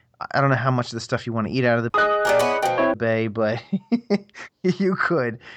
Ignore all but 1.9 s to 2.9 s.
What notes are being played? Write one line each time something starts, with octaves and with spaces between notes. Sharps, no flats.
G#4 D#5 D#6 F#6
A#2 G4 A#4 G#5
B3 C#4 E4
B2 F3 G5
C4 E4 C#5